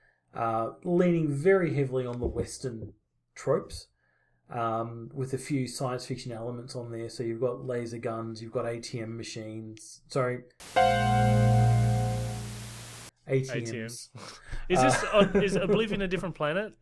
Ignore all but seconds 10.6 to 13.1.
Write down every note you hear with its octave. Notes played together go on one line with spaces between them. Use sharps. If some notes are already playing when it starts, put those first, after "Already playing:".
A#1 G#3 C5 F5 F#5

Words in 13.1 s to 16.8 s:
ATMs. Is this uh, is Oblivion a different planet?